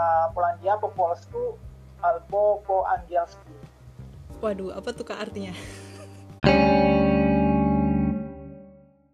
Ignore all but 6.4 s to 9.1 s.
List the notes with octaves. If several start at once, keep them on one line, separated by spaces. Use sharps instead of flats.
D2 G3 C#4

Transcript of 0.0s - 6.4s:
Polandia po polsku albo po angielsku. Waduh, apa tuh kak artinya?